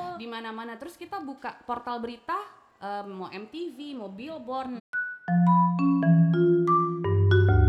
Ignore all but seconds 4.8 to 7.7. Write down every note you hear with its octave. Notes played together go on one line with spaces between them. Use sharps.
F#6
F3
B5
C#4
E3
F4
D6
G2
F#4
D2